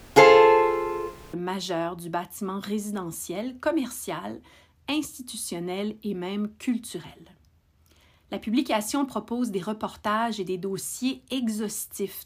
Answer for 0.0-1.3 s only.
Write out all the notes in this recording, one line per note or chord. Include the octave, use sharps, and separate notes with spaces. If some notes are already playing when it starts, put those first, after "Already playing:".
F4 G#4 A4 C5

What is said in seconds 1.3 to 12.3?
majeures du bâtiment résidentiel, commercial, institutionnel et même culturel. La publication propose des reportages et des dossiers exhaustifs